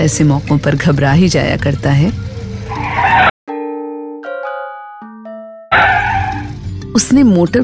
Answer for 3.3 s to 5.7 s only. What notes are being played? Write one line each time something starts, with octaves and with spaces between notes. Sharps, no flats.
D4 A4 A#4 G5 A5
C5 C#5 F5 F6 G6
G#5 D#6 F#6
A3
E5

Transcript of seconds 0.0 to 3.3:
ऐसे मौकों पर घबरा ही जाया करता है।